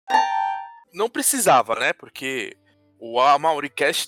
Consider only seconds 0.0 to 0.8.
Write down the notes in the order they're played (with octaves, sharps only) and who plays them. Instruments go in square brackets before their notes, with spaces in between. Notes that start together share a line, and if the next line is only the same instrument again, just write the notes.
[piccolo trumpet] G5 [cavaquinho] A5 A#5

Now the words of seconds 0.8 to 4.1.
não precisava, né? Porque o Amauricast